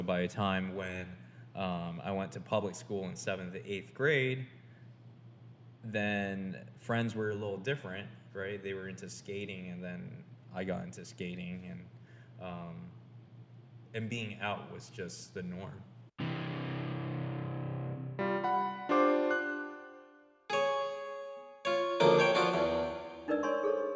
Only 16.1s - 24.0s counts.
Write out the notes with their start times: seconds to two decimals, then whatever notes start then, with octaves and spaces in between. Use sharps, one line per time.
16.20 C3 E3
18.19 G3 F4
18.44 F#5 B5
18.89 D4 F4 G4 C5 D6
19.31 F#6
20.50 G#4 C#5
21.65 F4 C#5
22.00 A1 D2 F3 A#3 D4
22.19 C5 C#5 G5
22.35 F3 D4 F4 F#4
22.54 E2
23.28 D4 D#4 A#4 B4 D5 E6
23.43 A#4 C#5 G#5 C6 C#6
23.63 G#4 A4 C5 C#5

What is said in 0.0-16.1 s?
by the time when um, I went to public school in seventh to eighth grade, then friends were a little different, right? They were into skating, and then I got into skating, and um, and being out was just the norm.